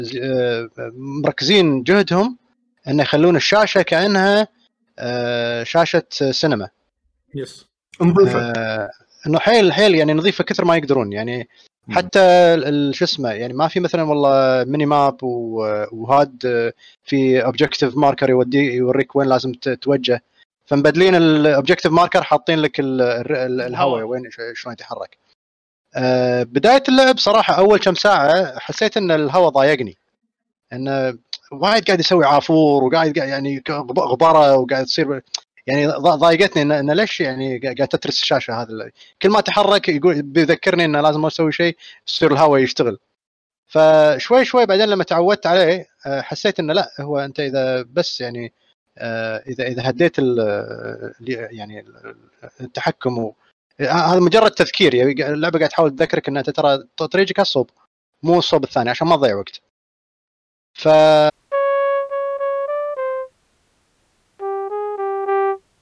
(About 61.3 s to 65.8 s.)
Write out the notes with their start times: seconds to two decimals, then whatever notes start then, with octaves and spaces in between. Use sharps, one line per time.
61.53 C#5
62.11 C#5
62.39 C#5
62.68 D5
62.96 C5
64.41 G4
64.70 G#4
64.98 G4
65.26 G4